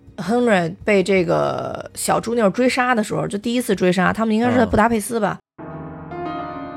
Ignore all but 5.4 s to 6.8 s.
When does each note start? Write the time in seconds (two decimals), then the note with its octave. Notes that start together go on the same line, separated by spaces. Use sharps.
5.58 F1 D#2 D#3 A3
6.11 F4
6.25 D#4
6.39 D4 F4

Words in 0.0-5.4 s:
Henry 被这个小朱尼尔追杀的时候，就第一次追杀，他们应该是在嗯布达佩斯吧？